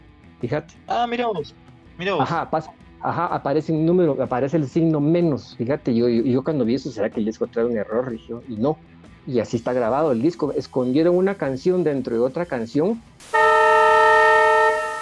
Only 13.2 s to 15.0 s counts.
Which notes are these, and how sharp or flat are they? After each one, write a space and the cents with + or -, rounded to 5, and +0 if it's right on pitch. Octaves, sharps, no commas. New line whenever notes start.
A4 +0 D#5 +0 A#5 -30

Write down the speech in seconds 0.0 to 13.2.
Fíjate. Ah, mira vos, mira Ajá, pasa, ajá, aparece un número, aparece el signo menos. Fíjate, yo, yo, cuando vi eso, ¿será que disco trae un error? Y, y no. Y así está grabado el disco. Escondieron una canción dentro de otra canción,